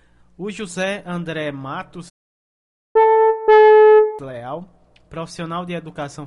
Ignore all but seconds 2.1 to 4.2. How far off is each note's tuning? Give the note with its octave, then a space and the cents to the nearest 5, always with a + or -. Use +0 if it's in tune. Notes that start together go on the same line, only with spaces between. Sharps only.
A4 +10
A4 -40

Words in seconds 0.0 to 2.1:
O José André Matos